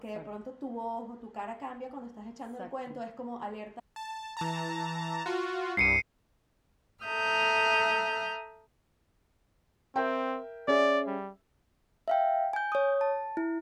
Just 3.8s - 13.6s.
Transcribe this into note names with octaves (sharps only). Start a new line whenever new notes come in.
A5
E3 A5 A#5
F4 F#4
C2 G2 C7 C#7 D#7
A4 E5 A#5 D#6 F6 G6
C4 A#4 E5 G5
C#4 G#4 D5 E5
G3
E5 F5 G5
G#5 G6
C#5 D#6
A5
E4